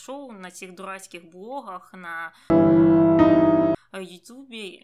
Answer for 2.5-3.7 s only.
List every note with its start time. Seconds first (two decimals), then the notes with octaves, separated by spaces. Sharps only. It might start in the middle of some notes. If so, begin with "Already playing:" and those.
Already playing: G1 G2 E3 E4
3.19 D#4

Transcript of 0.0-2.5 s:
шоу, на цих дурацьких блогах, на